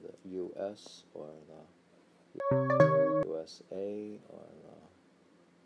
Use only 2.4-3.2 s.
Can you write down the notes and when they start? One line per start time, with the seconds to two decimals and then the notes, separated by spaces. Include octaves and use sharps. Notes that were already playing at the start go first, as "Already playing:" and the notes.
Already playing: C#5
2.51 C3
2.70 D5
2.80 D#3 C#5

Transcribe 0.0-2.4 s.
the U.S. or the